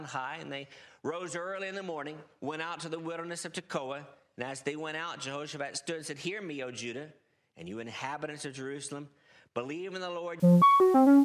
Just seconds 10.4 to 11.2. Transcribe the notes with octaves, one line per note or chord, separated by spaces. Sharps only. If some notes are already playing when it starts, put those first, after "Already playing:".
F3
C#6
F#4
C4
C#4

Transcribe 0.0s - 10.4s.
and high. And they rose early in the morning, went out to the wilderness of Tekoa. And as they went out, Jehoshaphat stood and said, Hear me, O Judah, and you inhabitants of Jerusalem. Believe in the Lord